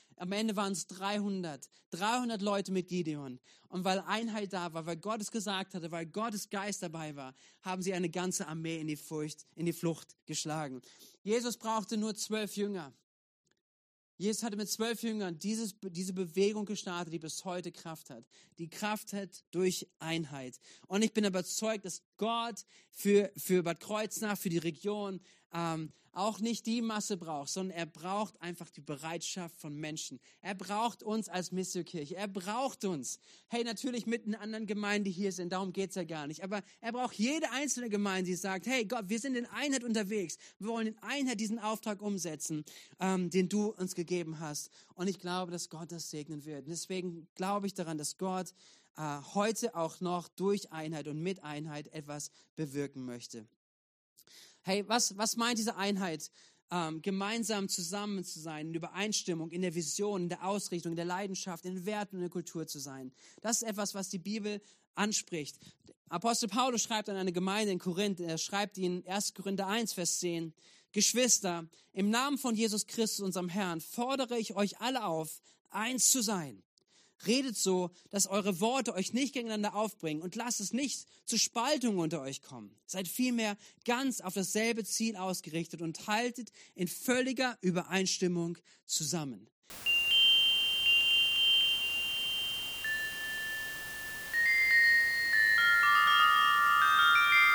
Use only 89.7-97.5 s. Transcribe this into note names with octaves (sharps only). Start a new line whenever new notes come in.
F7
G7
F7
G7
F7
G7
F7
A6
A#6
C7
C7
A#6
A#6
A6
F6
D6
D#6
F6
D#6
G6
F6
D7
C7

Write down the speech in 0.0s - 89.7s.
Am Ende waren es 300, 300 Leute mit Gideon. Und weil Einheit da war, weil Gott es gesagt hatte, weil Gottes Geist dabei war, haben sie eine ganze Armee in die, Furcht, in die Flucht geschlagen. Jesus brauchte nur zwölf Jünger. Jesus hatte mit zwölf Jüngern dieses, diese Bewegung gestartet, die bis heute Kraft hat. Die Kraft hat durch Einheit. Und ich bin überzeugt, dass Gott für, für Bad Kreuznach, für die Region, ähm, auch nicht die Masse braucht, sondern er braucht einfach die Bereitschaft von Menschen. Er braucht uns als Missionkirche. Er braucht uns. Hey, natürlich mit den anderen Gemeinden, die hier sind, darum geht's ja gar nicht. Aber er braucht jede einzelne Gemeinde, die sagt, hey Gott, wir sind in Einheit unterwegs. Wir wollen in Einheit diesen Auftrag umsetzen, ähm, den du uns gegeben hast. Und ich glaube, dass Gott das segnen wird. Und deswegen glaube ich daran, dass Gott äh, heute auch noch durch Einheit und mit Einheit etwas bewirken möchte. Hey, was, was meint diese Einheit? Ähm, gemeinsam zusammen zu sein, in Übereinstimmung, in der Vision, in der Ausrichtung, in der Leidenschaft, in den Werten und in der Kultur zu sein. Das ist etwas, was die Bibel anspricht. Apostel Paulus schreibt an eine Gemeinde in Korinth, er schreibt ihnen 1. Korinther 1, Vers 10, Geschwister, im Namen von Jesus Christus, unserem Herrn, fordere ich euch alle auf, eins zu sein Redet so, dass eure Worte euch nicht gegeneinander aufbringen und lasst es nicht zu Spaltungen unter euch kommen. Seid vielmehr ganz auf dasselbe Ziel ausgerichtet und haltet in völliger Übereinstimmung zusammen.